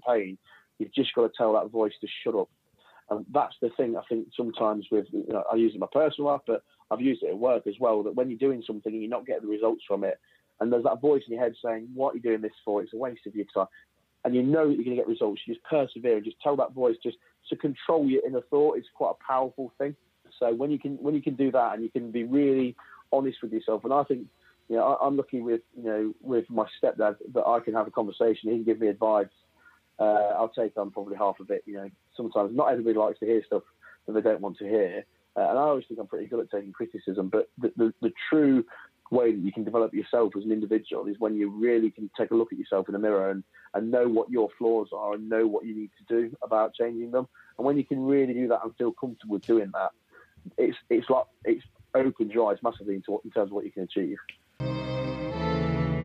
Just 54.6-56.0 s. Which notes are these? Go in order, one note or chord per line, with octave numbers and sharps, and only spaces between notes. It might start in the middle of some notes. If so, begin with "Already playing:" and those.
Already playing: C2 C3 D#3 C5
D#2 C#3 E3 A4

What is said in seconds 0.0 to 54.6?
pain, you've just got to tell that voice to shut up and that's the thing I think sometimes with, you know, I use it in my personal life, but I've used it at work as well, that when you're doing something and you're not getting the results from it, and there's that voice in your head saying, what are you doing this for? It's a waste of your time. And you know that you're going to get results. You just persevere and just tell that voice just to control your inner thought is quite a powerful thing. So when you can when you can do that and you can be really honest with yourself, and I think you know I, am lucky with you know with my stepdad that I can have a conversation. He can give me advice. Uh, I'll take on probably half of it. You know, sometimes not everybody likes to hear stuff that they don't want to hear. Uh, and I always think I'm pretty good at taking criticism, but the, the, the, true way that you can develop yourself as an individual is when you really can take a look at yourself in the mirror and, and know what your flaws are and know what you need to do about changing them. And when you can really do that and feel comfortable doing that, it's it's like it's opens your eyes massively into what, in terms of what you can achieve.